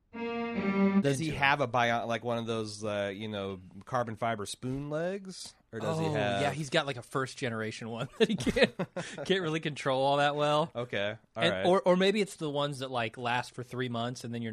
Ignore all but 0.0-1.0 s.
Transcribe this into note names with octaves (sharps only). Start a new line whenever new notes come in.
A#3
G3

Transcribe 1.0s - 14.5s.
Does into he him. have a bio like one of those uh, you know carbon fiber spoon legs, or does oh, he have? yeah, he's got like a first generation one that he can't can't really control all that well. okay. All And- right. Or or maybe it's the ones that like last for three months and then your